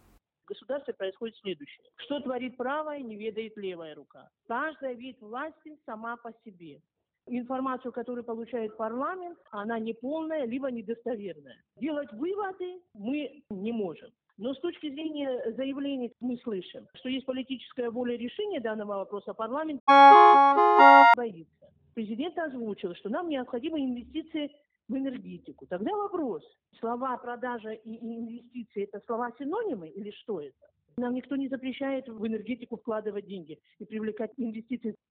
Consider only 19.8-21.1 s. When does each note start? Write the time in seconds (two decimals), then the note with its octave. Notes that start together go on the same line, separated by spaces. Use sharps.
19.88 C#4 G#5 C#6
20.11 F4 G#4
20.33 C#4
20.56 F4 G#4
20.78 C#4 F5 A#5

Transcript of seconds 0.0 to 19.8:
В государстве происходит следующее. Что творит правая, не ведает левая рука. Каждая вид власти сама по себе. Информацию, которую получает парламент, она неполная, либо недостоверная. Делать выводы мы не можем. Но с точки зрения заявлений мы слышим, что есть политическая воля решения данного вопроса, парламент